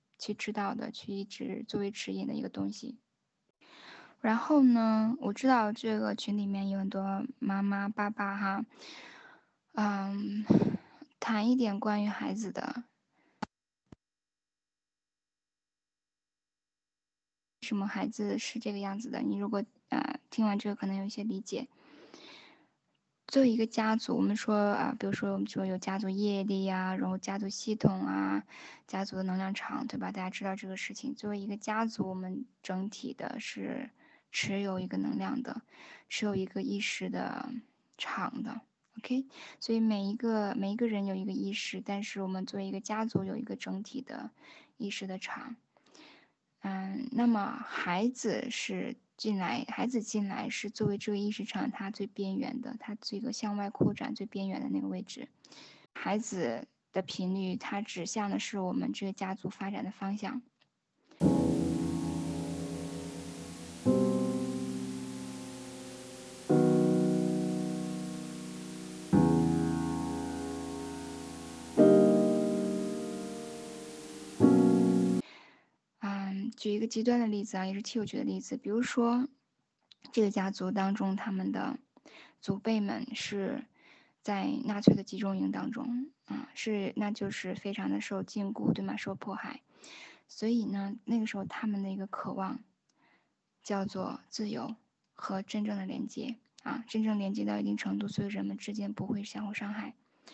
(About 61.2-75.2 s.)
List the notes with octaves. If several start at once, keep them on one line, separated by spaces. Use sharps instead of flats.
F1 E2 C#3 E3
B2 G3 C4
D#3 F#3 B3
E2 C#3 E3
D3 G3 A#3 D#4 G4
B2 F#3 A#3 C#4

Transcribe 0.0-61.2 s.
去知道的，去一直作为指引的一个东西。然后呢，我知道这个群里面有很多妈妈爸爸哈，嗯，谈一点关于孩子的，什么孩子是这个样子的？你如果。啊，听完这个可能有一些理解。作为一个家族，我们说啊，比如说我们说有家族业力呀，然后家族系统啊，家族的能量场，对吧？大家知道这个事情。作为一个家族，我们整体的是持有一个能量的，持有一个意识的场的。OK，所以每一个每一个人有一个意识，但是我们作为一个家族有一个整体的意识的场。嗯，那么孩子是。进来，孩子进来是作为这个意识场，它最边缘的，它这个向外扩展最边缘的那个位置。孩子的频率，它指向的是我们这个家族发展的方向。